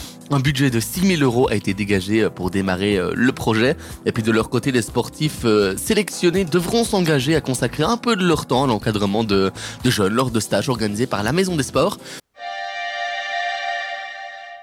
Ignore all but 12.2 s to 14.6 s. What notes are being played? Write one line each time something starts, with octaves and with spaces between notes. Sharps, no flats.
D5 F5 G5 A#6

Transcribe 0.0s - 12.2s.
Un budget de 6 000 euros a été dégagé euh, pour démarrer euh, le projet. Et puis de leur côté, les sportifs euh, sélectionnés devront s'engager à consacrer un peu de leur temps à l'encadrement de, de jeunes lors de stages organisés par la Maison des Sports.